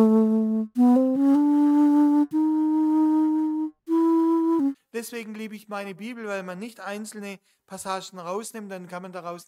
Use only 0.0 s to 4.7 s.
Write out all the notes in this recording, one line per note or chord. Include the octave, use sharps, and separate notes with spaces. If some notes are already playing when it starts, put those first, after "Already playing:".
Already playing: A3
B3
C4
C#4
D4
D#4
E4
C#4